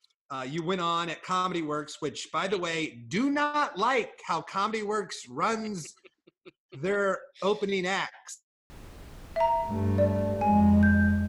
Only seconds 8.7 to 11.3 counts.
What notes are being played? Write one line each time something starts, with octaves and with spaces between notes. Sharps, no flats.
E5 A#5
G2 A3
D5
F2 G#3 G#5
G6